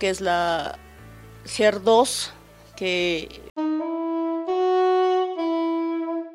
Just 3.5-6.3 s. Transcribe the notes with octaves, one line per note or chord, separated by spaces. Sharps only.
D#4
E4
F#4
E4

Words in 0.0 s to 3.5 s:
que es la HER2, que